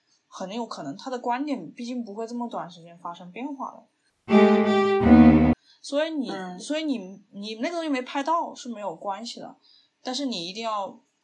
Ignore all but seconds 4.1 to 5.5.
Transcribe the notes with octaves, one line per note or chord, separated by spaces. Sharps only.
G#3 A3 G4
G4
D#2 B3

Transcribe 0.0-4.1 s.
很有可能他的观点毕竟不会这么短时间发生变化的。